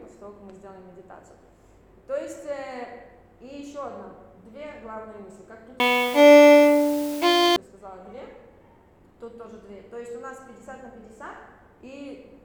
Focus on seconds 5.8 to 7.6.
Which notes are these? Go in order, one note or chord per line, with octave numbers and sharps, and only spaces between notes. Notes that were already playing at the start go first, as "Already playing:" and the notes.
Already playing: B3
D4
F4